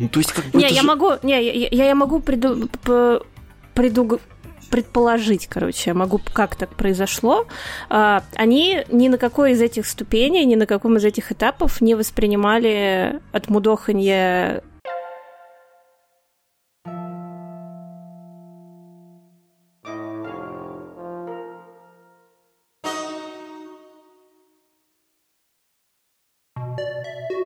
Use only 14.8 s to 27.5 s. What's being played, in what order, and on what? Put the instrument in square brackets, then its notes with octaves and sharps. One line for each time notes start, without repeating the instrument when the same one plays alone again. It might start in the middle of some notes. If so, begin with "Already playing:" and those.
[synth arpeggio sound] C5 F5 A5
[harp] F3 E5
[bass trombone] A2 [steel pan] E4 D#5 D6
[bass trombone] F1 [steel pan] C#5 F5
[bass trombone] F3
[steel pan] A#4
[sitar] D#4 F#4 D#5
[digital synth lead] B2
D5
E5
F#4